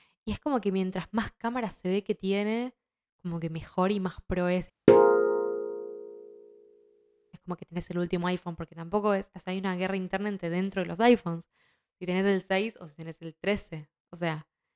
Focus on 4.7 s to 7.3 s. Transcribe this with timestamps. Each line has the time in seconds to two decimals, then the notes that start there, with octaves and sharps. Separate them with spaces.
4.88 F4 G#4 A#4 C5